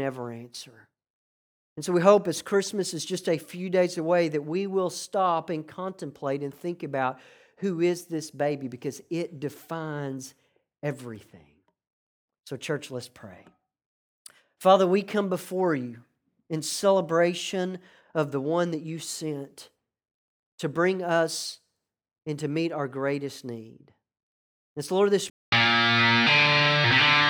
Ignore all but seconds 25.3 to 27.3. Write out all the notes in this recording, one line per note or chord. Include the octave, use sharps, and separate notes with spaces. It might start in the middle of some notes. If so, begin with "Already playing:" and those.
A#2
D3
A#2
C3
D3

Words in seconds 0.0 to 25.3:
ever answer. And so, we hope as Christmas is just a few days away that we will stop and contemplate and think about who is this baby because it defines everything. So, church, let's pray. Father, we come before you in celebration of the one that you sent to bring us and to meet our greatest need. And so, Lord, this